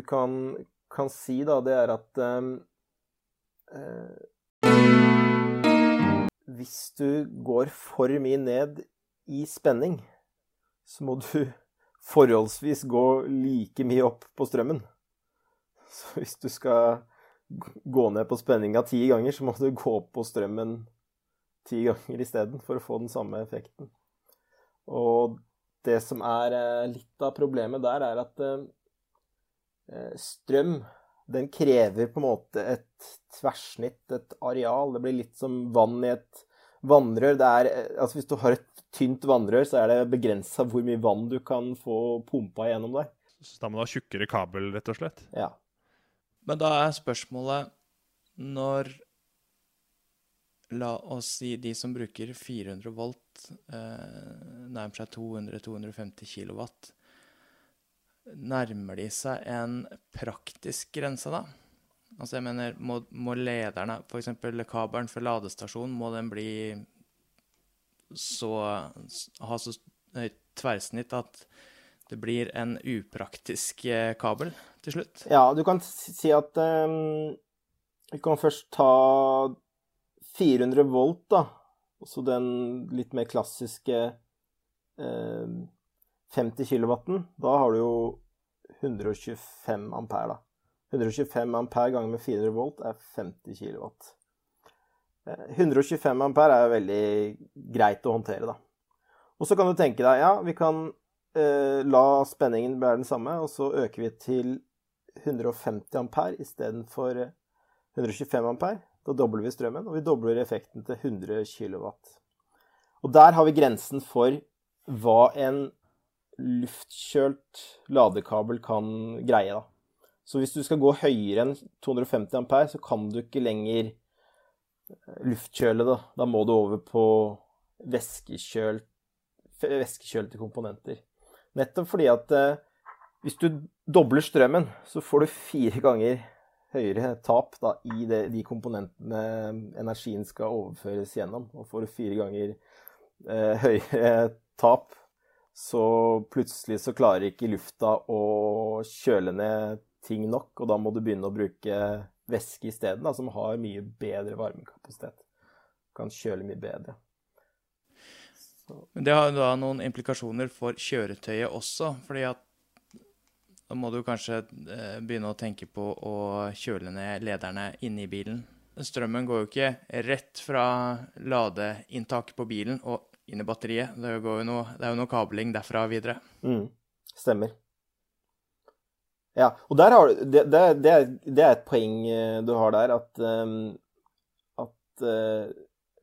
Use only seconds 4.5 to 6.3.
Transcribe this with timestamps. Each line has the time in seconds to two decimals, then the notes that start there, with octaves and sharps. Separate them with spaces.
4.63 B2 A3 B3 A4
5.64 A#3 D#4
5.99 G2 D#3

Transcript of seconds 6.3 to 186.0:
hvis du går for mye ned i spenning, så må du forholdsvis gå like mye opp på strømmen. Så hvis du skal gå ned på spenninga ti ganger, så må du gå opp på strømmen ti ganger isteden for å få den samme effekten. Og det som er eh, litt av problemet der, er at eh, eh, strøm den krever på en måte et tverrsnitt, et areal. Det blir litt som vann i et vannrør. Er, altså hvis du har et tynt vannrør, så er det begrensa hvor mye vann du kan få pumpa gjennom der. Så da må du ha tjukkere kabel, rett og slett? Ja. Men da er spørsmålet når La oss si de som bruker 400 volt, eh, nærmer seg 200-250 kilowatt. Nærmer de seg en praktisk grense, da? Altså, jeg mener, må, må lederne, f.eks. kabelen for ladestasjon, må den bli så Ha så høyt tverrsnitt at det blir en upraktisk eh, kabel til slutt? Ja, du kan si at um, Vi kan først ta 400 volt, da. Og så den litt mer klassiske um, 50 kilowatten. Da har du jo 125 ampere, da. 125 ampere ganger med 400 volt er 50 kilowatt. 125 eh, ampere er jo veldig greit å håndtere, da. Og så kan du tenke deg, ja, vi kan eh, la spenningen være den samme, og så øker vi til 150 ampere istedenfor 125 ampere. Da dobler vi strømmen, og vi dobler effekten til 100 kW. Og der har vi grensen for hva en luftkjølt ladekabel kan greie, da. Så hvis du skal gå høyere enn 250 ampere, så kan du ikke lenger luftkjøle da. Da må du over på væskekjølt, væskekjølte komponenter. Nettopp fordi at eh, hvis du dobler strømmen, så får du fire ganger høyere tap da, i det, de komponentene energien skal overføres gjennom. Og får du fire ganger eh, høyere tap, så plutselig så klarer ikke lufta å kjøle ned ting nok, og da må du begynne å bruke væske isteden, som har mye bedre varmekapasitet. Kan kjøle mye bedre. Men det har da noen implikasjoner for kjøretøyet også, fordi at da må du kanskje eh, begynne å tenke på å kjøle ned lederne inne i bilen. Strømmen går jo ikke rett fra ladeinntaket på bilen og inn i batteriet. Det, jo noe, det er jo noe kabling derfra videre. Mm, stemmer. Ja, og der har det, det, det, er, det, er, et poeng eh, du har der, at, um, at uh,